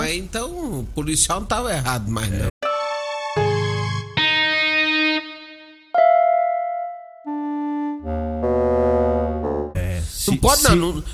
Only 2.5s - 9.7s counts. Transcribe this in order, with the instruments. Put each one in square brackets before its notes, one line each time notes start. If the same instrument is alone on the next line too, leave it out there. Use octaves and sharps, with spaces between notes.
[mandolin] D5 E6 [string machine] A5 C#6
[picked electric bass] G#2 C3 D#3 [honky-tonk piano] G#4 [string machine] C6 C#6 G#6
[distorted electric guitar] D#4
[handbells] E5 F5
[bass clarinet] D4
D#2
[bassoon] B2
D2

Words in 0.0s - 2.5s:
mas então o policial não tava errado mais, não.